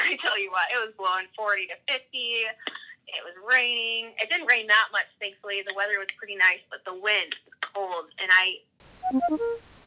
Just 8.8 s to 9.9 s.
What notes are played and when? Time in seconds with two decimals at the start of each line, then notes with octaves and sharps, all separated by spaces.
9.03 F#5
9.12 C4
9.21 F5
9.30 D#4
9.38 A#4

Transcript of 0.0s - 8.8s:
I tell you what, it was blowing 40 to 50. It was raining. It didn't rain that much, thankfully. The weather was pretty nice, but the wind was cold, and I